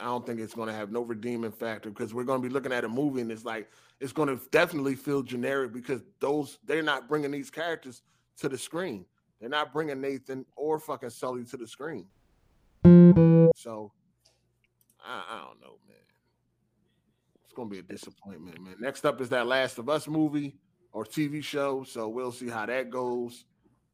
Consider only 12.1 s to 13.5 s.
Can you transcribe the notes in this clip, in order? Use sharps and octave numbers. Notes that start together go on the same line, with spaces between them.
F3
E3